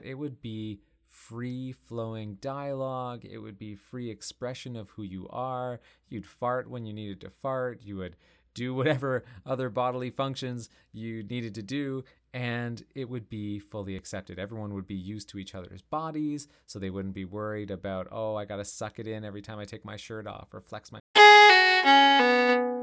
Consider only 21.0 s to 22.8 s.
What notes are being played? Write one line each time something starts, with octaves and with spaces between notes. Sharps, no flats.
G#4
F#4
C#4
B3